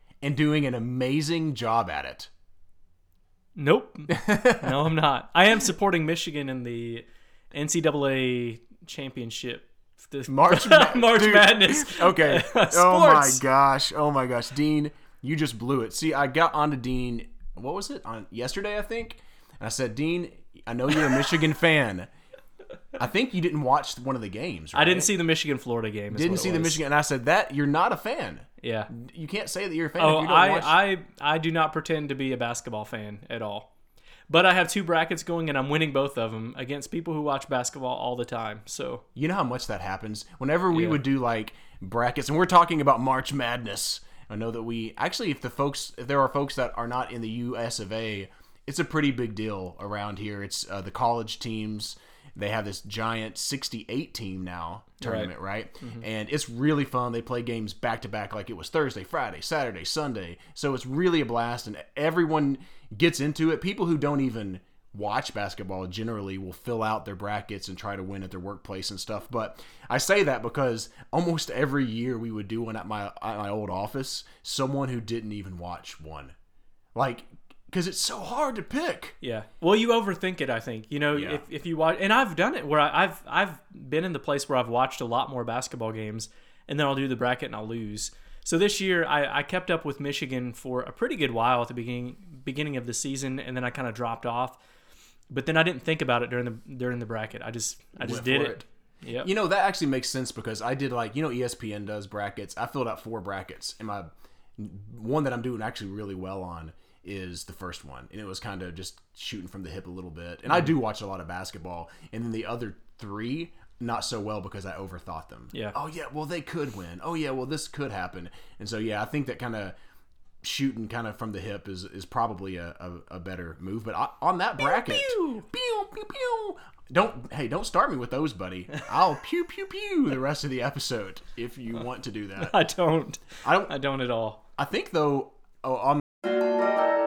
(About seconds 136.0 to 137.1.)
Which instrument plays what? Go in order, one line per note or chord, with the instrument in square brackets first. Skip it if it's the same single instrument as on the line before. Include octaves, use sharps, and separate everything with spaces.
[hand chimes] A#3 D5 [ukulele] F4 F#4 F5
[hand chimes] A5
[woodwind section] G3 [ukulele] A#4 D#5
[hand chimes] E4 D5 G5 [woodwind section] A4 A#5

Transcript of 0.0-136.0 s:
and doing an amazing job at it. Nope. no, I'm not. I am supporting Michigan in the NCAA championship. The March Ma- March dude. Madness. Okay. oh my gosh. Oh my gosh. Dean, you just blew it. See, I got onto Dean, what was it? On yesterday, I think. And I said, Dean, I know you're a Michigan fan. I think you didn't watch one of the games. Right? I didn't see the Michigan Florida game. Didn't see the. Michigan, and I said that you're not a fan. Yeah. You can't say that you're a fan if Oh, you don't I, watch. I I do not pretend to be a basketball fan at all. But I have two brackets going, and I'm winning both of them against people who watch basketball all the time. So you know how much that happens. Whenever we Yeah. would do like brackets, and we're talking about March Madness. I know that we actually, if the folks, if there are folks that are not in the U.S. of A. It's a pretty big deal around here. It's uh, the college teams. They have this giant 68 team now tournament, right? Mm-hmm. And it's really fun. They play games back to back like it was Thursday, Friday, Saturday, Sunday. So it's really a blast, and everyone gets into it. People who don't even watch basketball generally will fill out their brackets and try to win at their workplace and stuff. But I say that because almost every year we would do one at my at my old office. Someone who didn't even watch one, like because it's so hard to pick. yeah. Well, you overthink it. I think you know Yeah. if, if you watch, and I've done it where I, I've I've been in the place where I've watched a lot more basketball games, and then I'll do the bracket and I'll lose. So this year I, I kept up with Michigan for a pretty good while at the beginning beginning of the season, and then I kind of dropped off. But then I didn't think about it during the during the bracket. I just I just did for it. Yeah. You know that actually makes sense because I did like you know ESPN does brackets. I filled out four brackets, and my one that I'm doing actually really well on is the first one, and it was kind of just shooting from the hip a little bit. And I do mm-hmm. watch a lot of basketball, and then the other three not so well because I overthought them. Yeah. Oh yeah, well they could win. Oh yeah, well this could happen. And so yeah, I think that kind of shooting kind of from the hip is is probably a, a, a better move. But I, on that bracket, pew. pew pew pew. Don't hey, don't start me with those, buddy. I'll pew pew pew the rest of the episode if you want to do that. I don't. I don't. I don't at all. I think though, oh, on